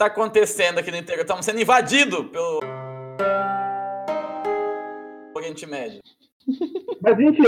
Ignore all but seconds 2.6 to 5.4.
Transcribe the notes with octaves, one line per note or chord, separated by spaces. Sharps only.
C3
G3 F#5
C4 D#4
G#4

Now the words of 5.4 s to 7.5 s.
Oriente Médio. Mas a gente